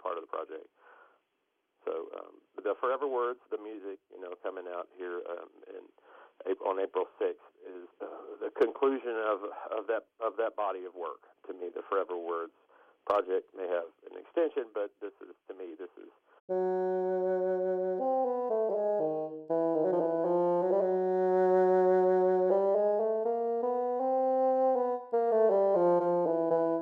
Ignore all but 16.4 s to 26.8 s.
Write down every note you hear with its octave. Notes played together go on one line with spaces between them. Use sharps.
F#3
C4
B3
A3
G3
G#3
D#3
E3
D#3
F#3
F3
E3
F3
F#3
G3
F#3
G3
G#3
A3
A#3
B3
C4
B3
A#3
A3
G3
F3
F3
E3
E3